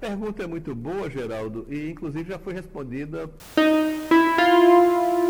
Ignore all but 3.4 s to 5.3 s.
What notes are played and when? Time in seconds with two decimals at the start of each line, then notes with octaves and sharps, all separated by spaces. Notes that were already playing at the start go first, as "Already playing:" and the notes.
3.57 D#4
4.11 E4
4.38 F4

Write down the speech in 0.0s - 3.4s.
pergunta é muito boa, Geraldo, e inclusive já foi respondida